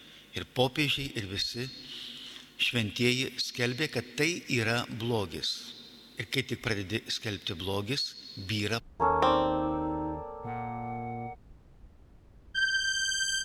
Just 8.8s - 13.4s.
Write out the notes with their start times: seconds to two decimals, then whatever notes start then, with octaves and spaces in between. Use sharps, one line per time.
9.00 D#2 A#3 C#4 A4
9.22 C4 D#4 D5 D6
10.45 A#2 F#5
12.54 G6